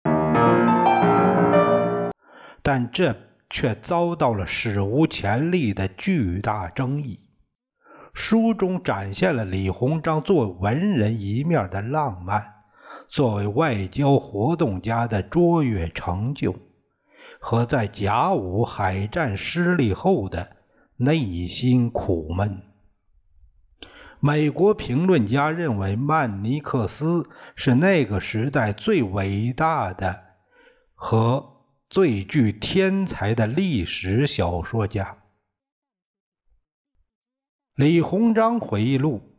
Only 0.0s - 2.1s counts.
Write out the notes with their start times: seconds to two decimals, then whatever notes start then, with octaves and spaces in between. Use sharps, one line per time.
0.05 D#2
0.35 A#2
0.46 F3
0.68 A5
0.86 G5
1.02 A#1
1.16 F#2
1.37 A#1
1.53 D5
1.67 A#1